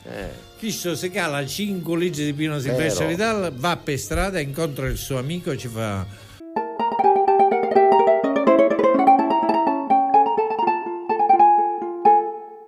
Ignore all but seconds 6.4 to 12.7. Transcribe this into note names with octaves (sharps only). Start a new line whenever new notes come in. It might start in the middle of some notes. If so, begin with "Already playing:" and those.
Already playing: E4
A#4 A5
A#4 A#5
A#5
G5
G4 G#5
G5
G4 A5
G5
A#4 F#5
F5
D#5
G4 E5
A#5
A#4
E5
C#4 D#5
D5
E4 C5
C#5
E4 D5
B4
C5
C#4 F#5
G5
E4 A5
A#5
E4
A5
A#5
C#4 A5
C#4 G5
A4 G#5
A#5
A4 A5
A5
A#5
F4 A5
F4
A4 A5
G#5
F4 G5
G#5
A4
F4
A4 G#5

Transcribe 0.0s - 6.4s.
Eh. Cristo si cala 5 litri di pino silvestre. Vidal, va per strada, incontra il suo amico e ci fa: